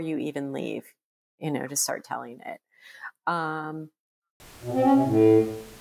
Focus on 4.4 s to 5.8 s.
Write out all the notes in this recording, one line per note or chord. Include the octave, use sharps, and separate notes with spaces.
B2
C4
C#4
C3
A2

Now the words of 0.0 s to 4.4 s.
you even leave, you know, to start telling it. Um,